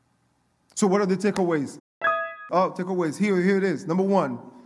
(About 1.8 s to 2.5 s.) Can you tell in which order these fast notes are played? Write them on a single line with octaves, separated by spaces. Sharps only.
E5 G#6 D#6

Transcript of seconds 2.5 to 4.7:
Oh, takeaways. Here, here it is. Number one,